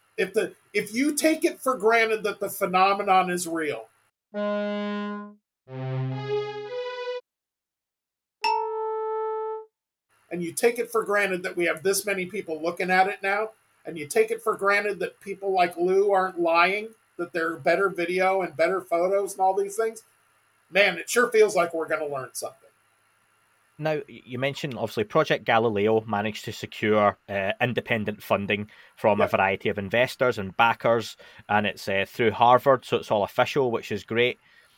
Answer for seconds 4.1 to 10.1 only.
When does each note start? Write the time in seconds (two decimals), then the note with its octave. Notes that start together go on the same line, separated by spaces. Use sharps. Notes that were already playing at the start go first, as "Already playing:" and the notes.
4.35 G#3
5.66 C3
6.09 G#4
6.64 B4
8.44 A4 A5 A#5